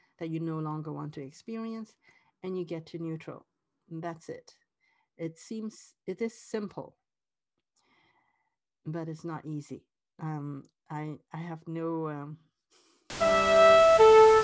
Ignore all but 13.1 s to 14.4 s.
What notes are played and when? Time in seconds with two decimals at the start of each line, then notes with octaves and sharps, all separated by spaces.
13.20 G3 D4 G4 E5
13.98 A4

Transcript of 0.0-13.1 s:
that you no longer want to experience, and you get to neutral. And that's it. It seems, it is simple, but it's not easy. Um, I, I have no, um,